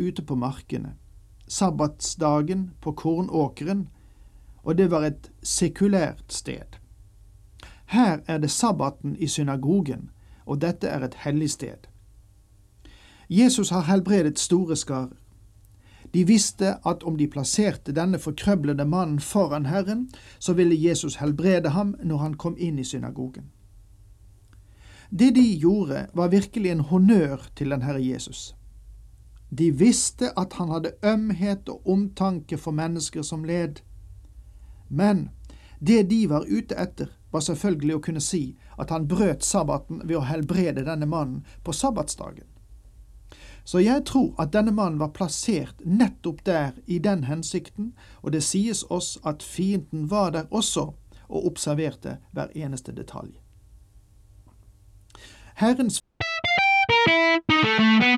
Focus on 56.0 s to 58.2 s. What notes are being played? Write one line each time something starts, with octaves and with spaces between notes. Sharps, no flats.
E5
F5
G5
A#4
E4
D#4
A3
A3
B3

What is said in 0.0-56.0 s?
ute på markene, sabbatsdagen på kornåkeren, og det var et sekulært sted. Her er det sabbaten i synagogen, og dette er et hellig sted. Jesus har helbredet store skarer. De visste at om de plasserte denne forkrøblede mannen foran Herren, så ville Jesus helbrede ham når han kom inn i synagogen. Det de gjorde, var virkelig en honnør til den Herre Jesus. De visste at han hadde ømhet og omtanke for mennesker som led. Men det de var ute etter, var selvfølgelig å kunne si at han brøt sabbaten ved å helbrede denne mannen på sabbatsdagen. Så jeg tror at denne mannen var plassert nettopp der i den hensikten, og det sies oss at fienden var der også og observerte hver eneste detalj. Herrens